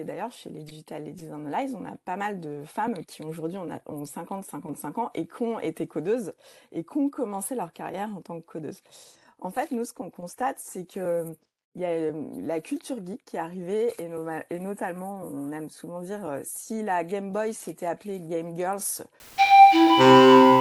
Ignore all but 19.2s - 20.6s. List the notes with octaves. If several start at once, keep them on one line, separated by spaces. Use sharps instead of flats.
G5
E4
B5
C3